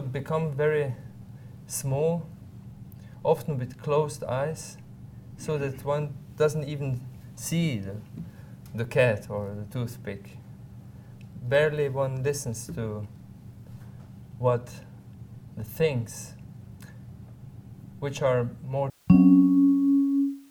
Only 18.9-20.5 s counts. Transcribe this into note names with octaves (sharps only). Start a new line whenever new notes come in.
F#3 C4 C#4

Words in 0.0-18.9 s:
become very small, often with closed eyes, so that one doesn't even see the, the cat or the toothpick. Barely one listens to what the things, which are more